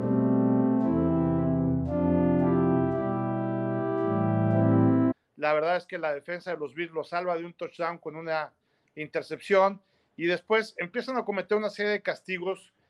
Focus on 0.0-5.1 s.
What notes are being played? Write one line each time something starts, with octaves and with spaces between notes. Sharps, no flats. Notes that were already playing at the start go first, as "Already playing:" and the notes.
Already playing: B2 G3 A3 C4
E2 C3 E3 C4 E4
F2 C3 F3 D4 F4
E4 G4
B2 G3 E4 G4
A2 E3 G3
C4 E4